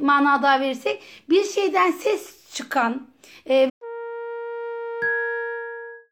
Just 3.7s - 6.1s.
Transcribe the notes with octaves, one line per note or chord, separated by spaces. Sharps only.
A#4
G#6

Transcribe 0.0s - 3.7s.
mana daha verirsek bir şeyden ses çıkan e,